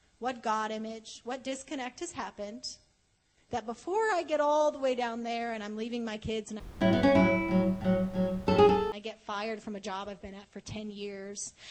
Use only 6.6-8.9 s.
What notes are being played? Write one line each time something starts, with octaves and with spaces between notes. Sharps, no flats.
A2 F#3 E4
B3
C#4
A2 F#3 E4
A2 F#3
A2 F#3
A2 F#3
A2 F#3 A4
G#4
A4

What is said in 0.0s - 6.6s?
what God image, what disconnect has happened. That before I get all the way down there and I'm leaving my kids and